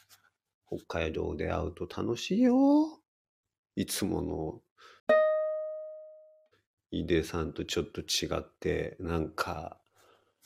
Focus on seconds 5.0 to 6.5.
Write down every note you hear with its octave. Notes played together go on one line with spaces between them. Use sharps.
D#5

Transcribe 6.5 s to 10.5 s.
井出さんとちょっと違って、なんか、